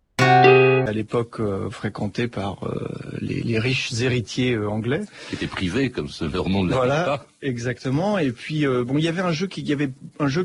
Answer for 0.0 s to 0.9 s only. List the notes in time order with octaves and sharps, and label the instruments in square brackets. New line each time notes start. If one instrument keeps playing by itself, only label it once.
[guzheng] C3 F#4
[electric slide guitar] G4 G#4